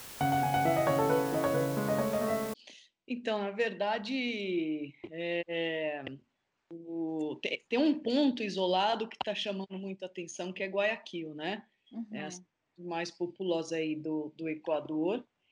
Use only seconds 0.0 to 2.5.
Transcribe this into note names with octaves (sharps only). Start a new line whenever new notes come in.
C#3 F#5
F#5
C#3 G#5
F#5
E3 E5
D#5
C#3 C#5
A4
C#3 B4
E3 D#5
C#5
C#3 B4
G#3
D#5
A3 C#5
D#5
A3
E5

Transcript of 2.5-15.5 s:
Então, na verdade, é, o, tem, tem, um ponto isolado que está chamando muito atenção, que é Guayaquil, né? Uhum. É a mais populosa aí do, do Equador.